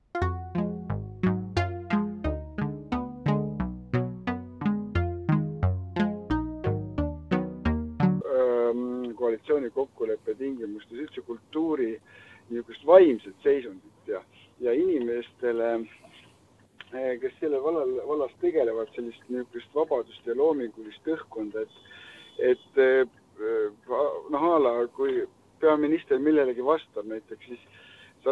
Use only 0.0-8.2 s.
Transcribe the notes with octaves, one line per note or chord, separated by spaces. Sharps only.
F4
F2 F#4
F3 G#3
G#1
G#2 F#3
F#2 F4
F3 G#3
D2 D#4
D3 G#3
D2 B3
D3 G#3
B1
B2 F#3
F#2 B3
D3 G#3
F2 F4
D#3 G#3
F#2
F3 G#3
A#1 D#4
G#2 D#3 F#3
D#2 D4
D#3 F#3 B3
D#2 A#3
D3 F#3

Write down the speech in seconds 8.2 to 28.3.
ähm, koalitsiooni kokkuleppe tingimustes üldse kultuuri niisugust vaimset seisundit ja, ja inimestele, äh, kes selle vallal, vallas tegelevad, sellist niisugust vabadust ja loomingulist õhkkonda, et, et äh, noh, a la kui peaminister millelegi vastab näiteks, siis sa